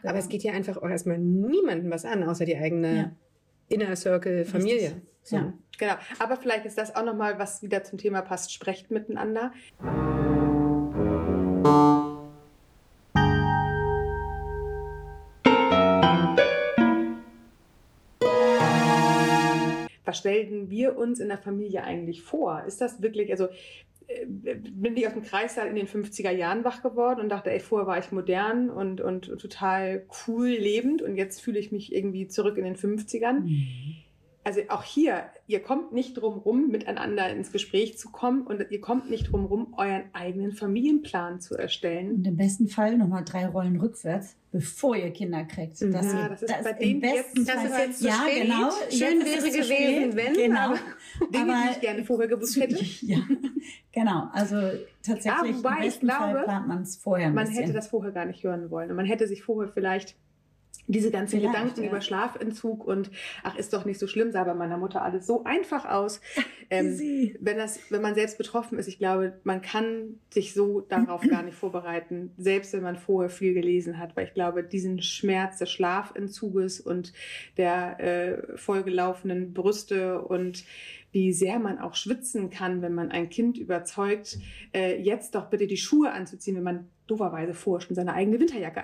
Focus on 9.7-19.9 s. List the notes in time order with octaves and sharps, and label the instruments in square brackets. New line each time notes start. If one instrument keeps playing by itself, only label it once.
[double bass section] C2 D#3
[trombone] D3
[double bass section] E2 [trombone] G#2
[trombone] F#2
[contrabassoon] D3
[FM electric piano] G1 D2 G#4 G5 A#5 G6
[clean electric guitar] C4 A4 A#4
F#2 A#4 E5
F2 E3 F3 G5 B5
B4 C#5 D5
A#3 E4
[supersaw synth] A#3 G#5 A#5 [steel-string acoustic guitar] B4 D#5
[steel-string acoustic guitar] D#3 E3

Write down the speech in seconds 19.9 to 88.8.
Was stellen wir uns in der Familie eigentlich vor? Ist das wirklich, also äh, bin ich aus dem Kreissaal in den 50er Jahren wach geworden und dachte, ey, vorher war ich modern und, und total cool lebend und jetzt fühle ich mich irgendwie zurück in den 50ern. Mhm also auch hier, ihr kommt nicht drum rum, miteinander ins Gespräch zu kommen und ihr kommt nicht drum rum, euren eigenen Familienplan zu erstellen. Und im besten Fall nochmal drei Rollen rückwärts, bevor ihr Kinder kriegt. Das, ja, das ist das bei denen jetzt, das ist jetzt so ja, spät. genau. Schön wäre gewesen, wenn, genau. aber Dinge, aber, die ich gerne vorher gewusst hätte. Ja, genau. Also tatsächlich ja, wobei, im besten glaube, Fall plant man es vorher ein Man bisschen. hätte das vorher gar nicht hören wollen. Und man hätte sich vorher vielleicht diese ganzen Vielleicht, Gedanken ja. über Schlafentzug und ach, ist doch nicht so schlimm, sah bei meiner Mutter alles so einfach aus. Ähm, wenn das, wenn man selbst betroffen ist, ich glaube, man kann sich so darauf gar nicht vorbereiten, selbst wenn man vorher viel gelesen hat, weil ich glaube, diesen Schmerz des Schlafentzuges und der äh, vollgelaufenen Brüste und wie sehr man auch schwitzen kann, wenn man ein Kind überzeugt, äh, jetzt doch bitte die Schuhe anzuziehen, wenn man dooferweise vorher schon seine eigene Winterjacke